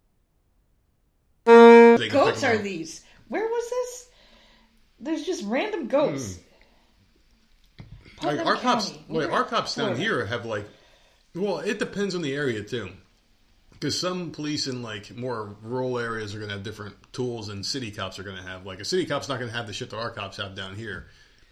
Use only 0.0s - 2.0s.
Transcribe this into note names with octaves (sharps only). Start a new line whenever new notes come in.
A#3